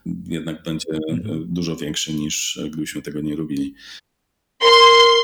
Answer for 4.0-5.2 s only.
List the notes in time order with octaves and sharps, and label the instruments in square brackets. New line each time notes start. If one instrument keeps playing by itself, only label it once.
[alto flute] A#4 [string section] C6